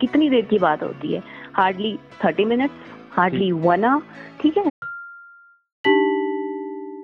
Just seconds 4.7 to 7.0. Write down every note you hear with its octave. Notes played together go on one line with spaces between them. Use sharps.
F6
D4 D#4 G4 A5 B6 F#7